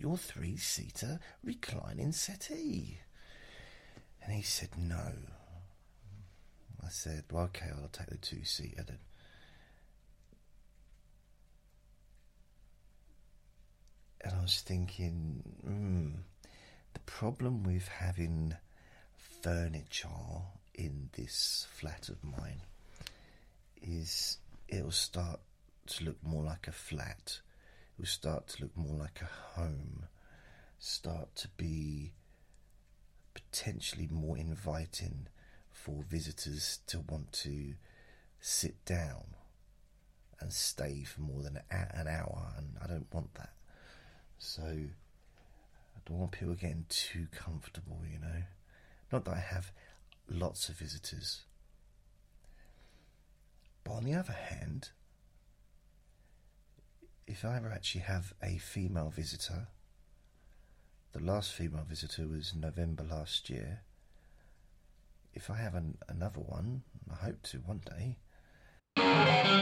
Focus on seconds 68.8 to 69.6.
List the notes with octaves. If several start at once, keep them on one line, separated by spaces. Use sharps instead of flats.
C#4 A#4
D#3 G#4
C5 F#5
G3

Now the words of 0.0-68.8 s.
your three seater reclining settee. And he said, No. I said, Well, okay, I'll take the two seater then. And I was thinking, hmm, the problem with having furniture in this flat of mine is it'll start to look more like a flat. It will start to look more like a home. Start to be potentially more inviting for visitors to want to sit down and stay for more than an hour, and I don't want that. So I don't want people getting too comfortable, you know. Not that I have lots of visitors. But on the other hand, if I ever actually have a female visitor, the last female visitor was November last year. If I have an, another one, I hope to one day.